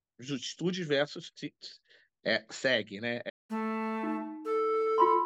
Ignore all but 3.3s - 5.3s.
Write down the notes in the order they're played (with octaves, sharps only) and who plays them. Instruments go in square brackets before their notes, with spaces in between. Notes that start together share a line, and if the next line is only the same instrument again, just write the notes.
[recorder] A3
[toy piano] D#4
[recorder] A4
[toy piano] F4 B5 C6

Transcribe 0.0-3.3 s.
os estúdios versus é, SEG, né?